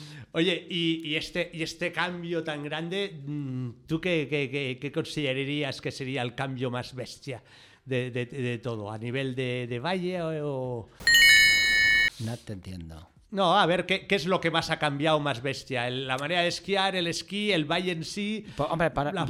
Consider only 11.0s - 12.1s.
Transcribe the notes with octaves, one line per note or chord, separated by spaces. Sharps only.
A#6
F#7
C#7
A6
C#7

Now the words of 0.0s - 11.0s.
Oye, y, y este, y este cambio tan grande, mm, ¿tú qué, qué- qué- qué considerarías que sería el cambio más bestia de, de- de todo? ¿A nivel de, de valle o...?